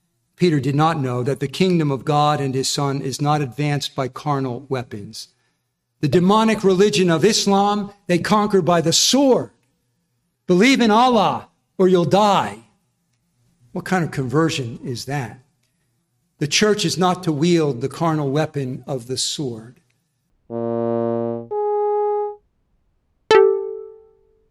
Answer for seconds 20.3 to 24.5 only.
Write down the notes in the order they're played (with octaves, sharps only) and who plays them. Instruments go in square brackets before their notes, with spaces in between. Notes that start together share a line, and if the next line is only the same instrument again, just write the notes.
[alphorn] A#2
G#4
[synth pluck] G4 A4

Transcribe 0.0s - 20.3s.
Peter did not know that the kingdom of God and his son is not advanced by carnal weapons. The demonic religion of Islam, they conquer by the sword. Believe in Allah or you'll die. What kind of conversion is that? The church is not to wield the carnal weapon of the sword.